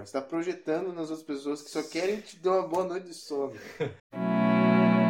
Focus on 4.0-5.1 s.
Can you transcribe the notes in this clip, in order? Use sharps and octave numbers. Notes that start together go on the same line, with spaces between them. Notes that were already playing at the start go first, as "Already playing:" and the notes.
B2 F#3 A3 C#4 E4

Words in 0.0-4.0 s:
Você tá projetando nas outras pessoas que só querem te dar uma boa noite de sono.